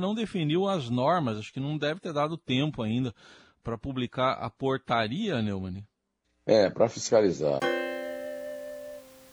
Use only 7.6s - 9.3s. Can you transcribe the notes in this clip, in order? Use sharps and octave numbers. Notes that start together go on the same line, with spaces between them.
C4 F4 B4 C#5 D5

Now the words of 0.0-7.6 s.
não definiu as normas, acho que não deve ter dado tempo ainda para publicar a portaria, Neumann? É, para fiscalizar